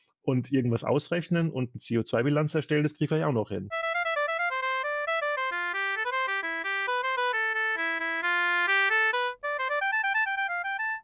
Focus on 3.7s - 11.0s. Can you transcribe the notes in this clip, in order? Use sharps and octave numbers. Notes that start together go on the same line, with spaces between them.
E5
E5
F5
E5
D5
E5
F5
C5
C5
D5
E5
D5
C5
F4
G4
A4
B4
C5
G4
E4
G4
B4
C5
B4
A4
A4
E4
E4
F4
G4
A4
B4
D5
C5
D5
G5
A5
G5
A5
G5
G5
F5
G5
A5